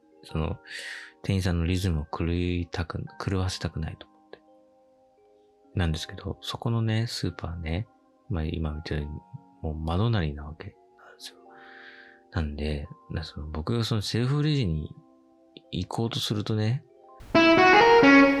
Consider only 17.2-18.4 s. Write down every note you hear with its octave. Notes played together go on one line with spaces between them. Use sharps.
E4
F#4
G#4
A#4
C#4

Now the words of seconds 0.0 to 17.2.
その、店員さんのリズムを狂いたく、狂わせたくないと思って。なんですけど、そこのね、スーパーね、まあ今見てるもう窓なりなわけなんですよ。なんで、なその僕がそのセルフレジに行こうとするとね、